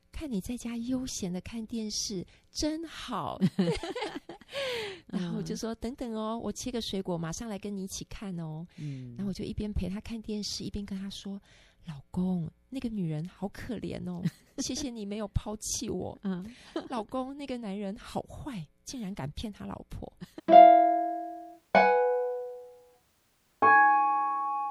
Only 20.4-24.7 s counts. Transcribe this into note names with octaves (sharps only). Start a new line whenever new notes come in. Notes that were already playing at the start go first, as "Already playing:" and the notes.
E4 F5
B4 F#5 G#5
G#5 C#6